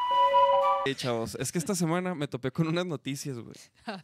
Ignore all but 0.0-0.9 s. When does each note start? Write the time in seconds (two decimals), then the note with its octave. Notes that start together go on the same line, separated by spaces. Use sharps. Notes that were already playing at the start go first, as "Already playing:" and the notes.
Already playing: B5
0.11 C#5
0.31 C#5
0.53 G5
0.62 D6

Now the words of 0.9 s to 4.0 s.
chavos, es que esta semana me topé con unas noticias, güey.